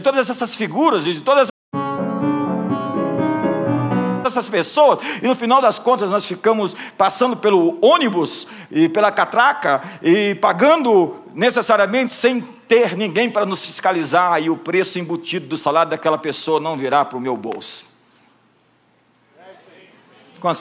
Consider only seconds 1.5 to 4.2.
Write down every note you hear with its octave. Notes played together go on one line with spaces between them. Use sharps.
C#3 C#4
F#3 A3 C4
C#3 D4
F#3 A3 C4
C3 C#4
E3 G#3 C#4
C3 D#4
E3 G#3 C#4
B2 D4
F#3 B3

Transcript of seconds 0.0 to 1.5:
todas essas figuras, de todas